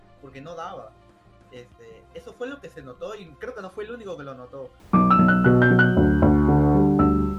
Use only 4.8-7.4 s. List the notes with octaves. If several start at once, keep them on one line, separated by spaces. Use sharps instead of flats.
B1 D6
E6
B1
F#6
B2 F#6
G6
F#3
F#6
D2
D2
D3
G3
D2 E6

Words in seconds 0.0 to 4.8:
porque no daba. Este, eso fue lo que se notó y creo que no fue el único que lo notó.